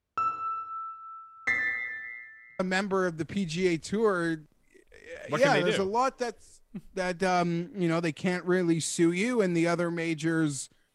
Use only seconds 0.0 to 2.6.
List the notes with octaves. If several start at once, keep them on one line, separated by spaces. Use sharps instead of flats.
E6
A6 B6 C7